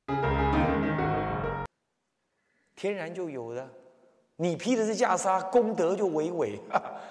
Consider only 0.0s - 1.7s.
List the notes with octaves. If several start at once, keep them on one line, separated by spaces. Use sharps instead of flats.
C#3 G#4
C#2 A#4
C#3 G#4
D#2 D#4
A#3
D#3 G#3
D#3 C#4
G#1 F#4
D#3
F#1
A#4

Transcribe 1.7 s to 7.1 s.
天然就有的。你披的是袈裟，功德就伟伟，